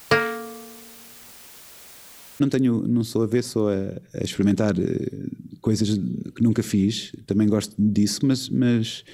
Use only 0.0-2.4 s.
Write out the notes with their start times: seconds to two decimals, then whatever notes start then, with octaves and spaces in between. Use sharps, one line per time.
0.11 A#3 A4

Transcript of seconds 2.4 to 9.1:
não tenho. Não sou avesso a, a experimentar eh, coisas que nunca fiz. Também gosto disso, mas. mas